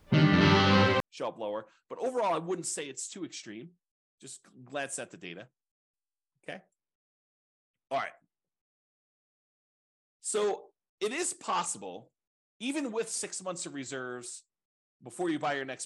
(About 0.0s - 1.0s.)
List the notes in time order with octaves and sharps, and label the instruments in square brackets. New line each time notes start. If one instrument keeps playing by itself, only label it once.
[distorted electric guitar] D#3 [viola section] G3 D4 G4
[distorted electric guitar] F2
G2
[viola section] C4 G4 C5